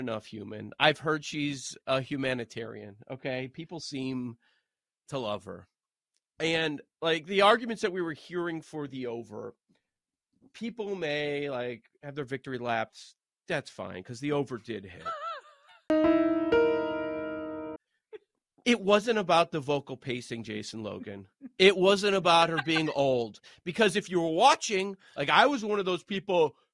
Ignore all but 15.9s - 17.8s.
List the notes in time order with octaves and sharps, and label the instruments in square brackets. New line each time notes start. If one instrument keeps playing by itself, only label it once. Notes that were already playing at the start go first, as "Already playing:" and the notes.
Already playing: [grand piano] D#4
E4
A#4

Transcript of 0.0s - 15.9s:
enough human. I've heard she's a humanitarian. Okay. People seem to love her. And like the arguments that we were hearing for the over, people may like have their victory laps. That's fine because the over did hit.